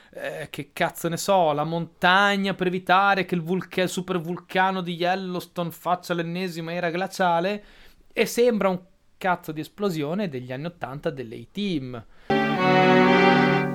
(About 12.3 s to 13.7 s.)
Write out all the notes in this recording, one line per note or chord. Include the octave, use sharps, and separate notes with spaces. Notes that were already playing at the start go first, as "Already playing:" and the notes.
Already playing: D3 A3 C#4 G4
D3 F#3 B3 F#4
G4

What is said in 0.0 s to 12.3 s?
eh, che cazzo ne so, la montagna per evitare che il, vulca- il super vulcano di Yellowstone faccia l'ennesima era glaciale. E sembra un cazzo di esplosione degli anni 80 delle A-Team.